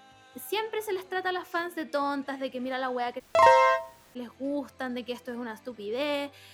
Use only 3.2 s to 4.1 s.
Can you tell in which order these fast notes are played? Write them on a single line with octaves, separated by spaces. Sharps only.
E5 C6 A#5 C5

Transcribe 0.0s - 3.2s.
Siempre se les trata a las fans de tontas, de que mira la weá que